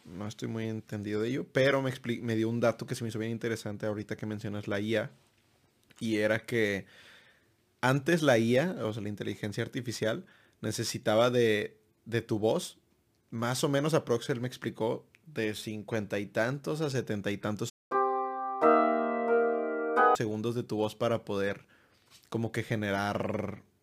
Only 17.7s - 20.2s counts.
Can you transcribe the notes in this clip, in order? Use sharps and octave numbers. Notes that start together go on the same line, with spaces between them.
C4 G4
A#3 D#4 E5
A#4
B3 G#4 F#5 G5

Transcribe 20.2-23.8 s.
segundos de tu voz para poder como que generar